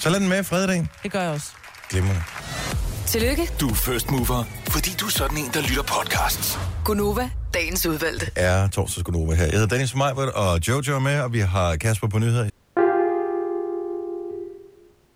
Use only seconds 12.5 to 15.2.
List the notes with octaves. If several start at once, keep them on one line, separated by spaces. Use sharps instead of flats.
F4 G4 G#4